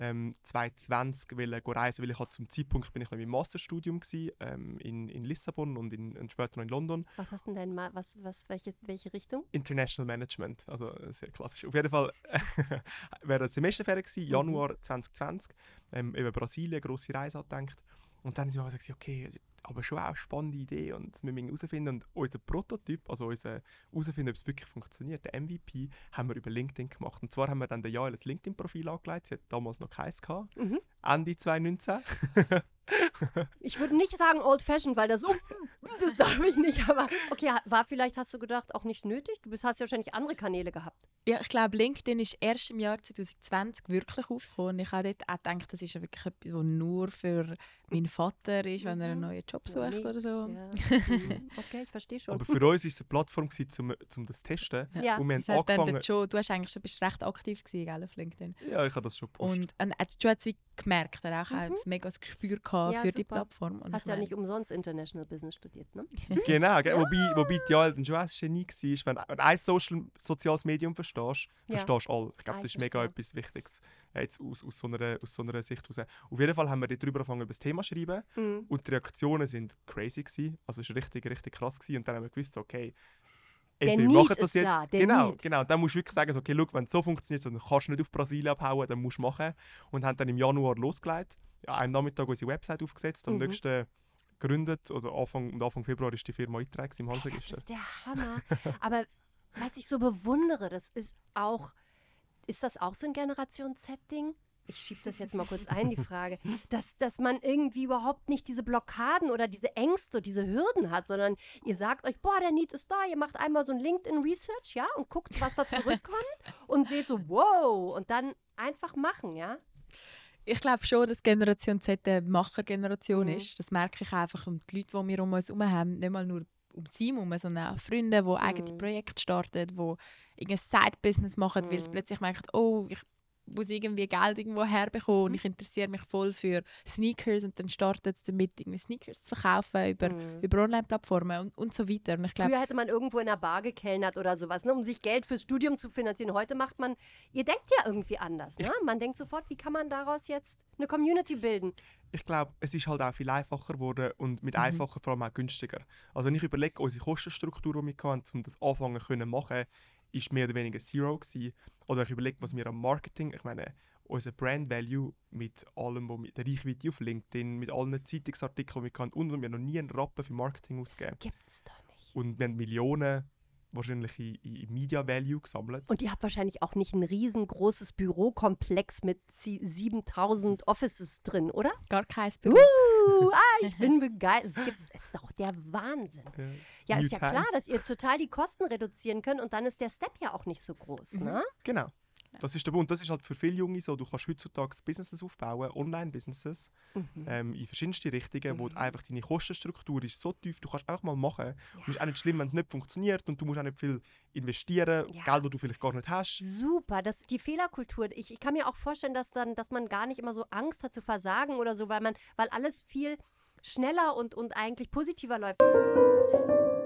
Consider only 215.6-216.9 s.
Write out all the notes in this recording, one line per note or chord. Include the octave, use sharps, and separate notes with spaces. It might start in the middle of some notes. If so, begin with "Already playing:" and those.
Already playing: C5 D5
A#4
B4
C5
C#5
D5
C5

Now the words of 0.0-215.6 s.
ähm, 2020 reisen, weil ich halt zum Zeitpunkt bin ich noch im Masterstudium gewesen, ähm, in, in Lissabon und, in, und später noch in London. Was hast du denn mal, was, was, welche, welche Richtung? International Management, also sehr klassisch. Auf jeden Fall wäre das Semesterferien gewesen, mhm. Januar mhm. 2020, ähm, über Brasilien, grosse Reise gedacht. Und dann sind wir gesagt, okay, aber schon auch eine spannende Idee und wir müssen herausfinden. Und unser Prototyp, also unser herausfinden, ob es wirklich funktioniert, der MVP, haben wir über LinkedIn gemacht. Und zwar haben wir dann der Jael ein LinkedIn-Profil angelegt. Sie hat damals noch keins gehabt. Mhm. Ende 2019. ich würde nicht sagen old fashioned, weil das, oh, das darf ich nicht. Aber okay, war vielleicht, hast du gedacht, auch nicht nötig? Du hast ja wahrscheinlich andere Kanäle gehabt. Ja, ich glaube, LinkedIn ist erst im Jahr 2020 wirklich aufgekommen. Ich habe dort auch gedacht, das ist ja wirklich etwas, was nur für meinen Vater ist, wenn er einen neuen Job sucht nicht, oder so. Ja. Mhm. okay, ich verstehe schon. Aber für uns war es eine Plattform, um, um das zu testen. Ja. Und wir haben angefangen... Joe, du hast eigentlich schon bist recht aktiv gewesen, auf LinkedIn. Ja, ich habe das schon gepostet. Und, und Joe hat es gemerkt, er auch mhm. ein mega Gespür gehabt ja, für super. die Plattform. Und hast ja nicht umsonst International Business studiert, ne? genau, ja. wobei, wobei die halt ein Genie war. Wenn, wenn du ein Social, soziales Medium verstehst, verstehst verstehst alle. Ich glaube, das ist mega etwas Wichtiges jetzt aus, aus, so einer, aus so einer Sicht heraus. Auf jeden Fall haben wir darüber angefangen, über das Thema zu schreiben mhm. und die Reaktionen waren crazy. Gewesen. Also es war richtig, richtig krass. Gewesen. Und dann haben wir gewusst, okay, entweder wir machen das jetzt. Da, genau, Need. genau. Dann musst du wirklich sagen, okay, look, wenn es so funktioniert, dann kannst du nicht auf Brasilien abhauen, dann musst du machen. Und haben dann im Januar losgelegt. Ja, am Nachmittag unsere Website aufgesetzt. Am mhm. nächsten gegründet, also Anfang, Anfang Februar ist die Firma eingetragen im Handelsregister. Das ist der Hammer. Aber was ich so bewundere, das ist auch ist das auch so ein Generation Z-Ding? Ich schiebe das jetzt mal kurz ein, die Frage, dass, dass man irgendwie überhaupt nicht diese Blockaden oder diese Ängste, diese Hürden hat, sondern ihr sagt euch, boah, der Need ist da, ihr macht einmal so ein LinkedIn-Research, ja, und guckt, was da zurückkommt und seht so, wow, und dann einfach machen, ja. Ich glaube schon, dass Generation Z eine Machergeneration mhm. ist. Das merke ich einfach. Und die Leute, die wir um uns herum haben, nicht mal nur um sie herum, sondern auch Freunde, die mm. eigene Projekte starten, die irgendein Side-Business machen, mm. weil sie plötzlich merken, oh, ich muss irgendwie Geld irgendwo herbekommen und ich interessiere mich voll für Sneakers und dann startet es damit, irgendwie Sneakers zu verkaufen über, mm. über Online-Plattformen und, und so weiter. Und ich glaub, Früher hätte man irgendwo in einer Bar gekellnert oder sowas, ne, um sich Geld fürs Studium zu finanzieren. Heute macht man, ihr denkt ja irgendwie anders. Ne? Man denkt sofort, wie kann man daraus jetzt eine Community bilden? ich glaube, es ist halt auch viel einfacher geworden und mit mhm. einfacher vor allem auch günstiger. Also wenn ich überlege, unsere Kostenstruktur, die wir hatten, um das anfangen zu machen, ist mehr oder weniger Zero gewesen. Oder ich überlege, was wir am Marketing, ich meine, unser Brand Value mit allem, wo mit der Reichweite auf LinkedIn, mit allen Zeitungsartikeln, die wir hatten, und wir haben noch nie einen Rappen für Marketing ausgegeben. Das gibt's da nicht. Und wir haben Millionen wahrscheinlich in, in, Media Value gesammelt. Und ihr habt wahrscheinlich auch nicht ein riesengroßes Bürokomplex mit 7000 Offices drin, oder? Gar kein Büro. Uh, ah, ich bin begeistert. Es gibt es ist doch der Wahnsinn. Ja, ja ist ja klar, dass ihr total die Kosten reduzieren könnt und dann ist der Step ja auch nicht so groß, mhm. ne? Genau. Das ist der Punkt. Das ist halt für viele Junge so. Du kannst heutzutage Businesses aufbauen, Online-Businesses, mhm. ähm, in verschiedensten Richtungen, mhm. wo einfach deine Kostenstruktur ist so tief, du kannst einfach mal machen. Ja. Und es ist auch nicht schlimm, wenn es nicht funktioniert und du musst auch nicht viel investieren, ja. Geld, das du vielleicht gar nicht hast. Super, das die Fehlerkultur. Ich, ich kann mir auch vorstellen, dass, dann, dass man gar nicht immer so Angst hat zu versagen oder so, weil man, weil alles viel schneller und, und eigentlich positiver läuft.